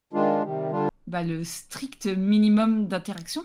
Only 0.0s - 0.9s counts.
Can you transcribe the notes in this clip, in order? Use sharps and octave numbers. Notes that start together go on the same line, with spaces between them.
D#3 G#3 D4 F4
C3 D#3 G3
D3 G3 D4 F4